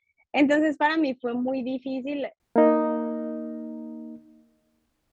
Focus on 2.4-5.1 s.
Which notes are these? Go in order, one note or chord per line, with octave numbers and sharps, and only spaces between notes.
A#3 D#4